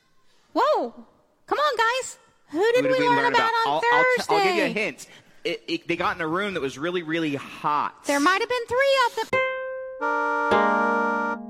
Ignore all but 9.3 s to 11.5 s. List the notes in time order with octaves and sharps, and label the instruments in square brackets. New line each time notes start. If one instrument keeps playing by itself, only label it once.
[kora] C5
[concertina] D4 A#4
[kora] G#3 A#3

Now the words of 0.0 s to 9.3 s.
Whoa. Come on, guys. Who did, Who we, learn, about, on I'll, I'll, t- I'll give you a hint. It, it, they got in a room that was really, really hot. There might have been three of them.